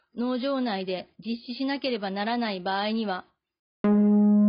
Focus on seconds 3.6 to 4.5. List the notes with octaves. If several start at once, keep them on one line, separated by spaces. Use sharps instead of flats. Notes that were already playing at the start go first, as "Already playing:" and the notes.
G#3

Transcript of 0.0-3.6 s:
農場内で実施しなければならない場合には、